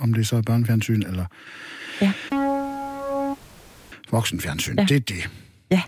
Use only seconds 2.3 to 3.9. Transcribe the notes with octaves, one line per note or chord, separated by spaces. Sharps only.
C#4